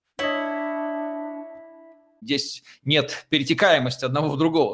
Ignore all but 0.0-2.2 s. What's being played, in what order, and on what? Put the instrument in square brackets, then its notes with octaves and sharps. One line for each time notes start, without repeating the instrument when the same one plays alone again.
[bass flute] D4 [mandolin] E4 [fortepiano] C#5 D#5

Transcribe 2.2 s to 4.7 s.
здесь нет перетекаемости одного в другого.